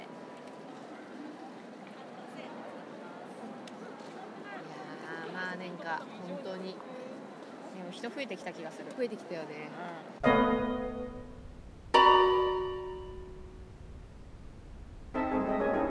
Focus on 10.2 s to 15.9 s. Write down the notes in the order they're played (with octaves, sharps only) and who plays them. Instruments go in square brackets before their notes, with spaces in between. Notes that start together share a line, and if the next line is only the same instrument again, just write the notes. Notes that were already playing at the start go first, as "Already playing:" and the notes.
[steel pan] A3 B3 B4 C#5 D#5 F5
[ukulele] F#4 D5 A#5 B5
[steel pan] C4 D#4 A4 D#5 E5 A5
G3 A3 C4 G#4
G#3 G4 D#5 E5
G#3 A#3 C#4 G#5
C#4 D#4 E4 G4 A4 D#5